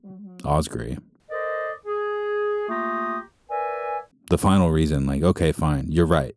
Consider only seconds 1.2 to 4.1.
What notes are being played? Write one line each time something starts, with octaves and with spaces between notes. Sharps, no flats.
A4 A#4 C5 D5 D#5
G#4
A3 A#3 F4 G4 A#5 D#6
A#4 B4 D5 E5 G#5